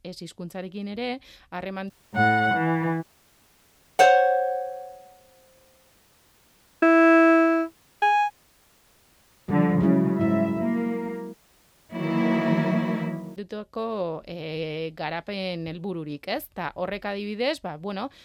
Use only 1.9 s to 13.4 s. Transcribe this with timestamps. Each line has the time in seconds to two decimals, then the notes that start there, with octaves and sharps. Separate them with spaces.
2.14 A2 F#5
2.54 E3
3.99 C5 C#5 F#5
6.82 E4
8.02 G#5
9.49 D3 F3 G3
9.81 C#3 F#3 G#3 E4
10.21 G#2 E4 E5
10.59 A#3
11.93 D#3 E3 F#3 A#3 E4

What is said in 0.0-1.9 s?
ez hizkuntzarekin ere harreman